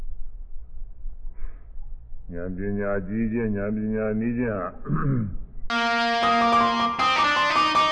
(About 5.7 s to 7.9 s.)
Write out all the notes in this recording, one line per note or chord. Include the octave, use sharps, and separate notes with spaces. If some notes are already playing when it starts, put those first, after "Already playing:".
Already playing: A#3
D#6
D6
D6
C6
D6
C4 D#6
D#4 D6
D4
C6
D#4
D6
D#4 D6